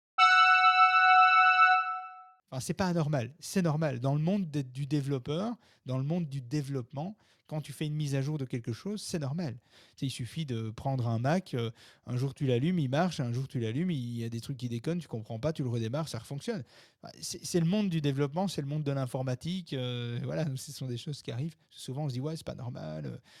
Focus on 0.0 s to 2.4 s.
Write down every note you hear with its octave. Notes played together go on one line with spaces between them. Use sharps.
F#5 E6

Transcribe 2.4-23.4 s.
Enfin, c'est pas anormal, c'est normal. Dans le monde de- du développeur, dans le monde du développement, quand tu fais une mise à jour de quelque chose, c'est normal. Il suffit de prendre un Mac, euh, un jour tu l'allumes, il marche, un jour tu l'allumes, il y a des trucs qui déconnent, tu comprends pas, tu le redémarres, ça refonctionne. Enfin, C'est le monde du développement, c'est le monde de l'informatique. euh, voilà, ce sont des choses qui arrivent. Souvent, on se dit, ouais, c'est pas normal.